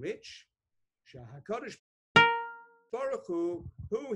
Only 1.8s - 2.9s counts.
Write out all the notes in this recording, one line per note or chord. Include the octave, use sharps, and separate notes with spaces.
A#4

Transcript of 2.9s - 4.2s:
Baruch Hu, hu